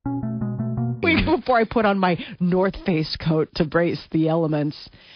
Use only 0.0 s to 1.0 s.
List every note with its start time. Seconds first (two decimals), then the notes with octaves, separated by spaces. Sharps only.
0.06 B2 C#4
0.23 B2 A3
0.41 B2 G#3
0.59 B2 A3
0.77 B2 A#3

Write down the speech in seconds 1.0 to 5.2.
we- before I put on my North Face coat to brace the elements.